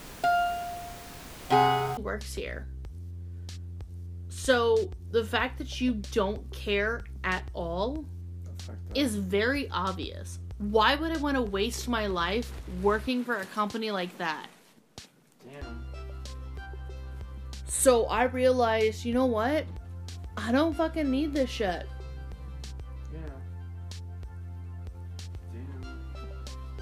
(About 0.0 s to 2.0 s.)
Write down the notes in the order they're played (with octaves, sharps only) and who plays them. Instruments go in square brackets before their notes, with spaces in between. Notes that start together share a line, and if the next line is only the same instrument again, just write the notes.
[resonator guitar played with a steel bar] F5
[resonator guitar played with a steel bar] C3 G#4 [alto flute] F#5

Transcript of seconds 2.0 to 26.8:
works here. So the fact that you don't care at all That's fucked up. is very obvious. Why would I want to waste my life working for a company like that? Damn. So I realized, you know what? I don't fucking need this shit. Yeah. Damn.